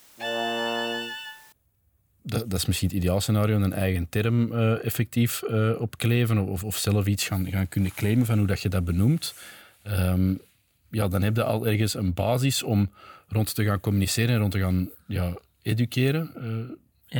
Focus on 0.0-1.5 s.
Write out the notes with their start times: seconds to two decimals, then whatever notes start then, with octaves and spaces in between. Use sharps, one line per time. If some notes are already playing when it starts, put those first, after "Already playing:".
0.20 A#2 A5 F#6